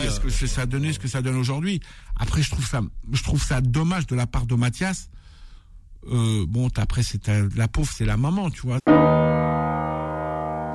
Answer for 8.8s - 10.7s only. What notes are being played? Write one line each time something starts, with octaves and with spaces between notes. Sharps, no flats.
D#2 D#4 B4